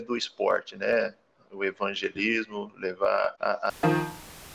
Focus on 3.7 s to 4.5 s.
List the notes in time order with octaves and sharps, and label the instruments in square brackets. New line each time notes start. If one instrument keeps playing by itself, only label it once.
[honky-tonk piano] D#3 F3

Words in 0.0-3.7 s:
do esporte, né? O evangelismo, levar a,